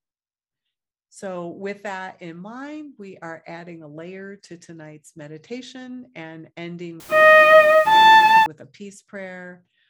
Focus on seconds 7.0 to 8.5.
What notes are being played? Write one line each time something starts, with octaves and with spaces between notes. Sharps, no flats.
D#5
A5